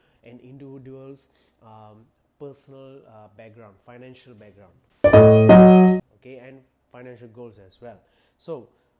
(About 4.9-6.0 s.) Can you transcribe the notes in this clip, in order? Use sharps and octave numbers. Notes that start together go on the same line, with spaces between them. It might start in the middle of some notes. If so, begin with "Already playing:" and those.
D5
A2 D#5
F#3 D#5